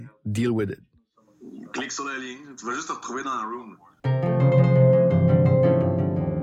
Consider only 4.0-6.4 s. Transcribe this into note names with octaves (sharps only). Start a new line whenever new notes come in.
C3 A#4
F3 A3
C#3 C5
C5
F3 G#3
C5
C3
E3 G#3
G2 C5
D3 G3 C4
G#2 C5
F3 A3 C#4 E4 A4
G2
D3 G3
D#2